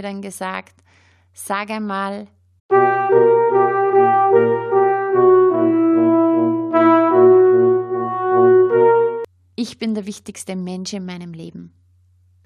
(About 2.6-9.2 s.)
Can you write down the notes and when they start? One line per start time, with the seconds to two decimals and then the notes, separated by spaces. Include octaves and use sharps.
2.71 B2 G4
3.11 B2 A#4
3.51 B2 G4
3.91 A#2 G4
4.30 A#2 A#4
4.71 B2 G4
5.10 B2 F#4
5.51 A#2 E4
5.90 A#2
6.30 A#2
6.70 A#2 E4
7.10 A#2 F#4
7.50 A#2
7.90 A#2 F#4
8.30 A#2
8.69 B2 A#4